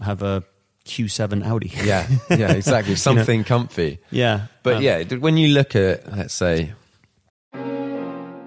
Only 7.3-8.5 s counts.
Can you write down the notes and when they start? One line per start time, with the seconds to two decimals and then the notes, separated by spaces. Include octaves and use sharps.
7.54 C3 A#3 C#4
7.95 F3 C4